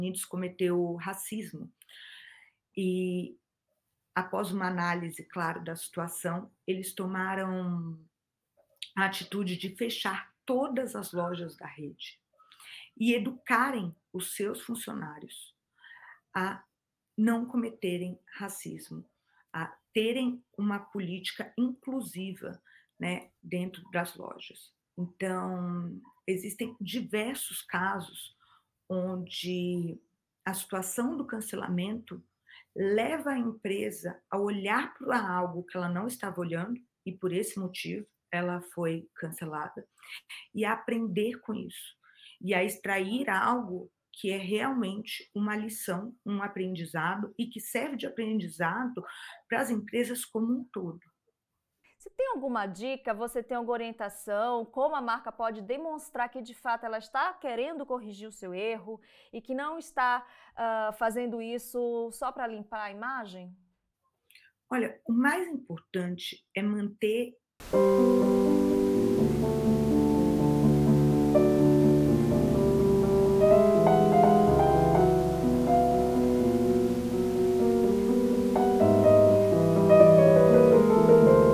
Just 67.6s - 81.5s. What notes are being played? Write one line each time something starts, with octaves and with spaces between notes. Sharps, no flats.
G3 C5
B3
G3
D4
G3
A#2
D2
A3
D2
D3
F3
D3
D2
D2
D3
F#3 D5
D3
D2
A#2
C2
G3
G3
G3
G3
D#5
G#3 E5
E3
F#5
G#3
F5
G#3 F#5
C#2
G5
E3
F#3 F#5
F#3
B3
B3 F5
F#3
B3
A#2
F#3
F#3
F#3
F#3
A#3
G3
B3
G3
G3 F#5
G#2 E5
G#2 D#5
G3
E3
G3
D#5
E3 D5
C#5
G3
B4
A#3
B4
G#3 A#4
A4
E3
A#4
D2
C5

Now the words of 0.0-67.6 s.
Unidos cometeu racismo. E, após uma análise, claro, da situação, eles tomaram a atitude de fechar todas as lojas da rede e educarem os seus funcionários a não cometerem racismo, a terem uma política inclusiva né, dentro das lojas. Então, existem diversos casos onde a situação do cancelamento leva a empresa a olhar para algo que ela não estava olhando, e por esse motivo ela foi cancelada, e a aprender com isso e a extrair algo que é realmente uma lição, um aprendizado e que serve de aprendizado para as empresas como um todo. Você tem alguma dica? Você tem alguma orientação? Como a marca pode demonstrar que de fato ela está querendo corrigir o seu erro e que não está uh, fazendo isso só para limpar a imagem? Olha, o mais importante é manter